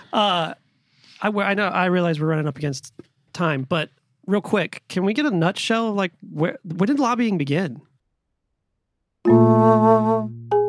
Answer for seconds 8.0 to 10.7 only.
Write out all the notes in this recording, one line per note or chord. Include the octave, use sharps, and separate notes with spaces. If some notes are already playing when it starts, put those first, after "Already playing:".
A#2 A3 A#3 F4
G#4 G#5